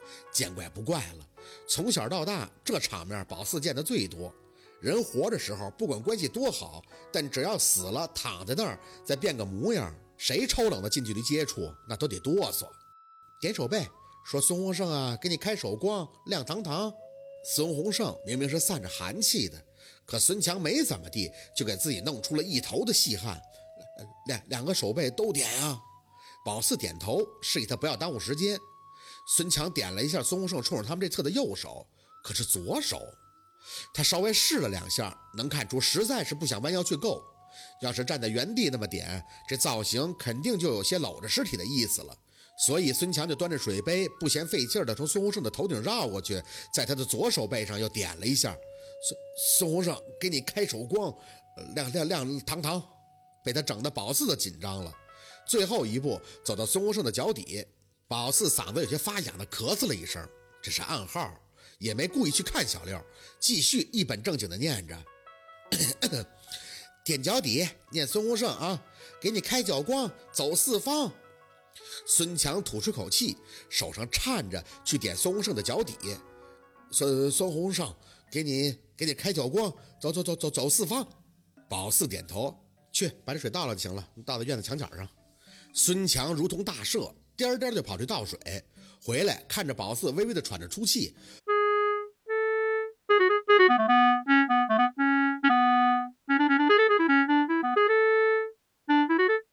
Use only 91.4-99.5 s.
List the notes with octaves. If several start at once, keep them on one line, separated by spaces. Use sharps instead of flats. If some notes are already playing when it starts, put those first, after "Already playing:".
G#4
A4
G#4
F#4
G#4
G#4
F#4
B3
A3
B3
C#4
B3
A3
B3
C#4
C#4
B3
C#4
D4
C#4
D4
G#4
A4
G#4
E4
C#4
D4
E4
B3
G#4
A4
D4
E4
F#4
A4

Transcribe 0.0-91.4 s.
见怪不怪了。”从小到大，这场面宝四见的最多。人活着时候，不管关系多好，但只要死了，躺在那儿再变个模样，谁抽冷的近距离接触，那都得哆嗦。点手背，说孙洪胜啊，给你开手光，亮堂堂。孙洪胜明明是散着寒气的，可孙强没怎么地，就给自己弄出了一头的细汗。两两个手背都点啊。宝四点头，示意他不要耽误时间。孙强点了一下孙洪胜冲着他们这侧的右手，可是左手，他稍微试了两下，能看出实在是不想弯腰去够。要是站在原地那么点，这造型肯定就有些搂着尸体的意思了。所以孙强就端着水杯，不嫌费劲的从孙洪胜的头顶绕过去，在他的左手背上又点了一下。孙孙洪胜给你开手光，亮亮亮堂堂，被他整的宝四都紧张了。最后一步走到孙洪胜的脚底。宝四嗓子有些发痒的咳嗽了一声，这是暗号，也没故意去看小六，继续一本正经的念着：“点脚底，念孙洪胜啊，给你开脚光，走四方。”孙强吐出口气，手上颤着去点孙洪胜的脚底：“孙孙洪胜，给你给你开脚光，走走走走走四方。”宝四点头，去把这水倒了就行了，倒在院子墙角上。孙强如同大赦。颠颠就跑去倒水，回来看着宝四微微的喘着粗气，